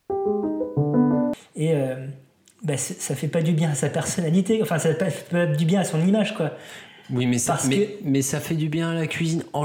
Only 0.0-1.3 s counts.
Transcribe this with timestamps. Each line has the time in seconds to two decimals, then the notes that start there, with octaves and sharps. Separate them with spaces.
0.10 G4
0.25 G#3
0.43 D#4
0.60 B4
0.77 D3
0.94 B3
1.11 D4